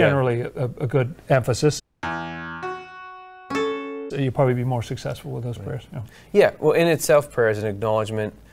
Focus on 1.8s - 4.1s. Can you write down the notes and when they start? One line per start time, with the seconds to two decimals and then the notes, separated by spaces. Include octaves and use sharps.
2.03 E2
2.63 F#4
3.50 C#4 A4